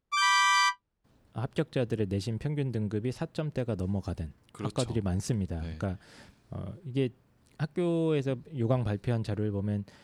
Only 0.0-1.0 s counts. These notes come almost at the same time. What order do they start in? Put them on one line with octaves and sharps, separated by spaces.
D6 G6 B5